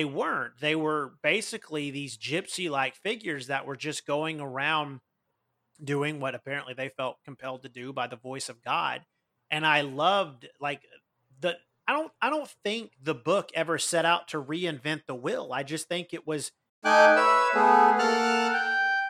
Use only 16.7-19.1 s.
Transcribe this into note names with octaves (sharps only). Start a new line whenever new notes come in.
A3 D#4 G5 G#5 D6 F#6
B4 C#5 E5 E6
A3 B3 G#4
A#3 A4 F#5 A5 F6 F#6
G5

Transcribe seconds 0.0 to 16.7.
weren't. They were basically these gypsy like figures that were just going around doing what apparently they felt compelled to do by the voice of god and i loved like the i don't i don't think the book ever set out to reinvent the will. I just think it was